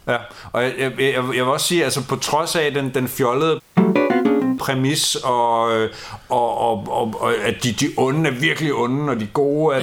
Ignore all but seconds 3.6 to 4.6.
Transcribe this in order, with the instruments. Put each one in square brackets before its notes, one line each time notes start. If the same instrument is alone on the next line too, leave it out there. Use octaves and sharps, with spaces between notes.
[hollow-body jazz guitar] E3 F#3 G3 A3
D4 F#4 G#4 B4 C#5 D5
B3 C4 F4 F#4 F5
A#3 C#4 D4 G#4
B1 C4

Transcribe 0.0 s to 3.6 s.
Ja, og jeg, jeg, jeg, jeg vil også sige, altså på trods af den, den fjollede